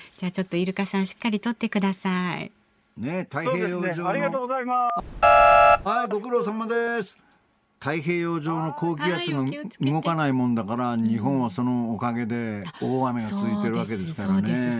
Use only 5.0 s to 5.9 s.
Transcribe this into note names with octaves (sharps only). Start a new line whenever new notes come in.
D5 E5 F5 G#5 E6